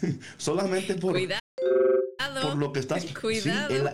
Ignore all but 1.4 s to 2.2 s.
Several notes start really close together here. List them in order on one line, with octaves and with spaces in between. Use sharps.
C5 F#4 G4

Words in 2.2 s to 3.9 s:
por lo que estás. Cuidado.